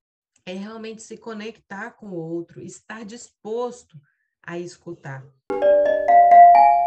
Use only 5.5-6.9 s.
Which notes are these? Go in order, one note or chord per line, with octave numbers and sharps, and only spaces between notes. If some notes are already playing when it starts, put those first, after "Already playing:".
Already playing: D4 G4 B4
D5
D#5
F5
F5
G#5